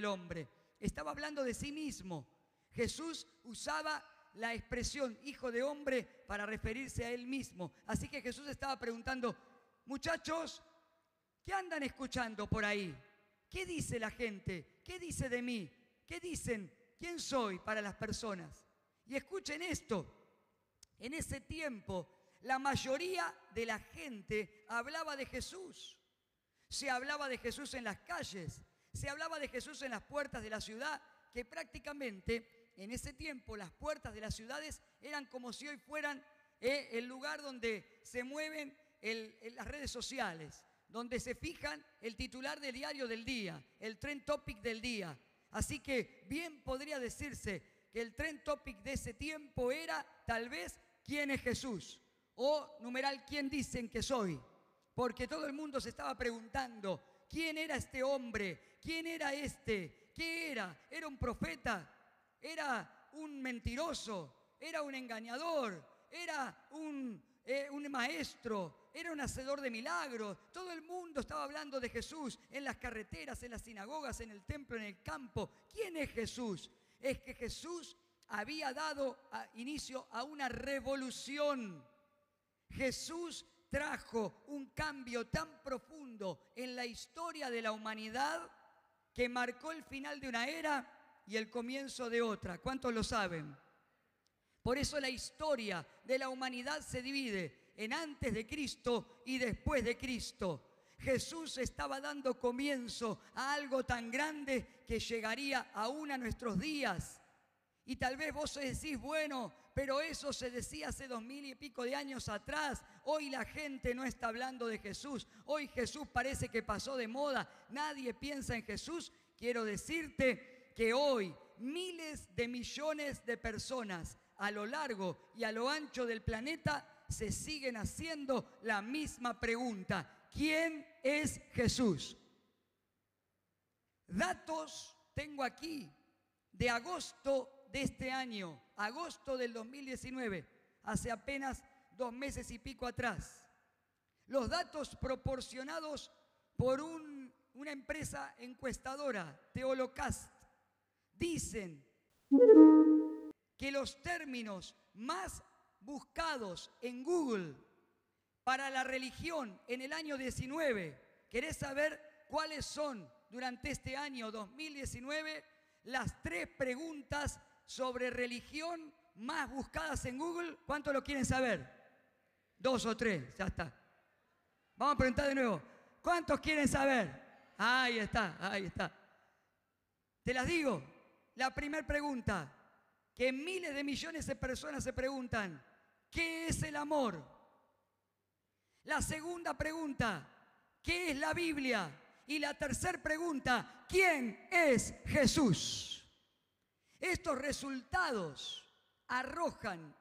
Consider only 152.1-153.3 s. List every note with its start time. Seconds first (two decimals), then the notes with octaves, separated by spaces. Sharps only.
152.31 C#4
152.39 B4
152.47 A4
152.55 D#4